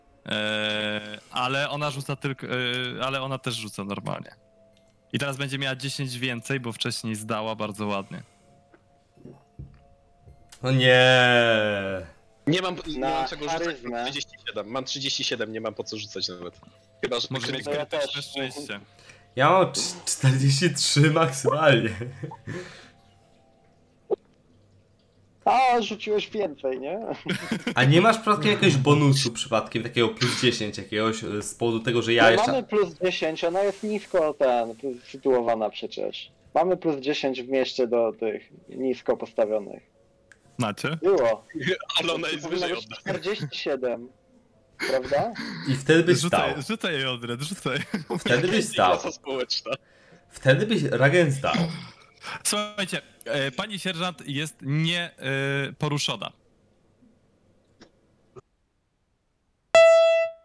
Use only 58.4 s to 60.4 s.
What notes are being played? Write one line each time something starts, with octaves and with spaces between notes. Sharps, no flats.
E5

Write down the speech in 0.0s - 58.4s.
E, ale ona rzuca tylko. y, ale ona też rzuca normalnie. I teraz będzie miała 10 więcej, bo wcześniej zdała bardzo ładnie. No nie. Nie mam, nie Na mam czego rzucać, charyzmę. mam 37. Mam 37, nie mam po co rzucać nawet. Chyba, że Może mieć to ja krytyczne też. szczęście. Ja mam cz- 43 maksymalnie. A, rzuciłeś więcej, nie? A nie masz przypadkiem jakiegoś bonusu przypadkiem, takiego plus 10 jakiegoś e, z powodu tego, że ja No jeszcze... Mamy plus 10, ona jest nisko ten, sytuowana przecież. Mamy plus 10 w mieście do tych nisko postawionych. Macie? Było. Ale ona jest Powinno wyżej być od nas. 47. Prawda? I wtedy byś stał. Rzucaj, rzucaj Eodred, rzucaj. Wtedy byś stał. Klasa społeczna. Wtedy byś Ragen stał. Słuchajcie, e, pani sierżant jest nie e, poruszona.